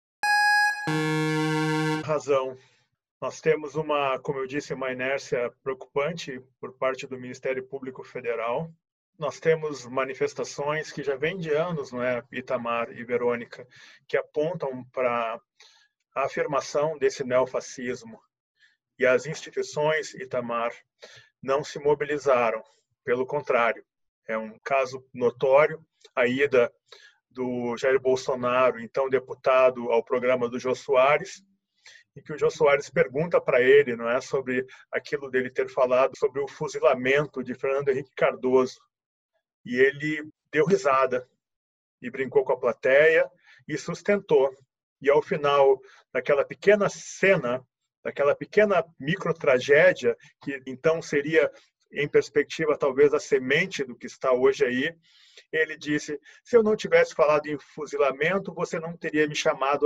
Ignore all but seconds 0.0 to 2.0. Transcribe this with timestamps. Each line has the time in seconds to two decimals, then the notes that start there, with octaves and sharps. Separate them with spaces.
0.23 G#5
0.87 D#3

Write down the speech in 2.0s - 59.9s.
razão. Nós temos uma, como eu disse, uma inércia preocupante por parte do Ministério Público Federal. Nós temos manifestações que já vêm de anos, não é, Itamar e Verônica, que apontam para a afirmação desse neofascismo. E as instituições, Itamar, não se mobilizaram. Pelo contrário, é um caso notório a ida do Jair Bolsonaro, então deputado, ao programa do Jô Soares, em que o Jô Soares pergunta para ele, não é, sobre aquilo dele ter falado sobre o fuzilamento de Fernando Henrique Cardoso. E ele deu risada e brincou com a plateia e sustentou. E ao final daquela pequena cena, daquela pequena micro tragédia que então seria em perspectiva talvez a semente do que está hoje aí, ele disse: se eu não tivesse falado em fuzilamento, você não teria me chamado